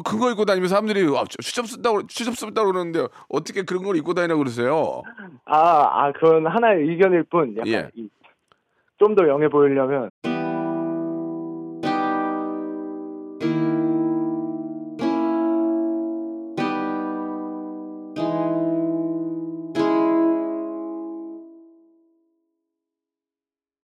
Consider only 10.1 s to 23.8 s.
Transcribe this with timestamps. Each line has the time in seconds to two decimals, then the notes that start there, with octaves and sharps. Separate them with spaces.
10.24 E3 G3 B3
11.83 G3 B3 D#4 G4
13.41 D#3 A#3 E4
14.99 A#3 C#4 E4
16.57 G3 B3 D#4 G4
18.16 E3 G#3 D#4
19.75 G#3 C#4 E4 G#4